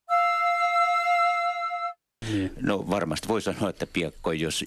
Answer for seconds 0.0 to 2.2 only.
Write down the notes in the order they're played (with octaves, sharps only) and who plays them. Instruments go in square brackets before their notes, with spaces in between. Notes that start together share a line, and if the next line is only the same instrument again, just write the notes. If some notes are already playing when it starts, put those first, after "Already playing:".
[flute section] F5 E6